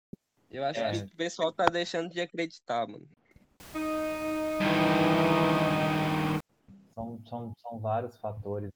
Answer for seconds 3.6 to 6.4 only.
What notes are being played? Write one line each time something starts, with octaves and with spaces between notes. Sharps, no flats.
D#4
G2 D#3 E3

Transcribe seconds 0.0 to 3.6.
Eu acho É. que o pessoal tá deixando de acreditar, mano.